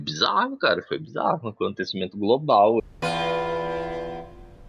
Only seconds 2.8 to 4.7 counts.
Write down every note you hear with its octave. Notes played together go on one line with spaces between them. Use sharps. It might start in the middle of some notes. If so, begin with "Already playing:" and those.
E2 F4 B4